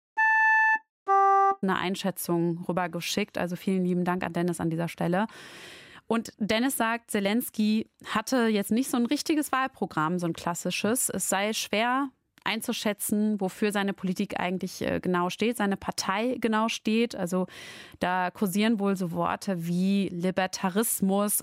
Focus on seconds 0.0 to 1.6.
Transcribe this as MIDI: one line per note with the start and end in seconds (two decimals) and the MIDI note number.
0.18 0.75 81
1.08 1.51 67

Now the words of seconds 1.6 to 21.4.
eine Einschätzung rübergeschickt. Also vielen lieben Dank an Dennis an dieser Stelle. Und Dennis sagt, Zelensky hatte jetzt nicht so ein richtiges Wahlprogramm, so ein klassisches. Es sei schwer, einzuschätzen, wofür seine Politik eigentlich äh, genau steht, seine Partei genau steht. Also da kursieren wohl so Worte wie Libertarismus